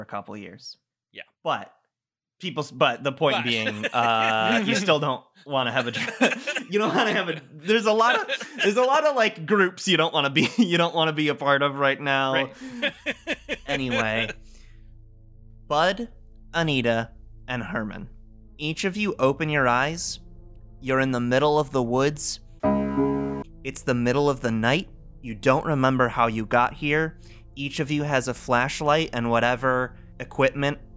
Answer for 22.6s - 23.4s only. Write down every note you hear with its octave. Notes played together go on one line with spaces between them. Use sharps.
C#2 D#5
C#3 G#3